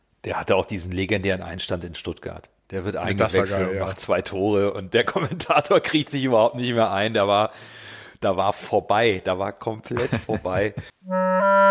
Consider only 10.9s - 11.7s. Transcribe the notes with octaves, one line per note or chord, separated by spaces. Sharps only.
F#3
G3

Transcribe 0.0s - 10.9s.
Der hatte auch diesen legendären Einstand in Stuttgart. Der wird eingewechselt geil, und macht zwei Tore und der Kommentator kriegt sich überhaupt nicht mehr ein. Der war, da war vorbei, da war komplett vorbei.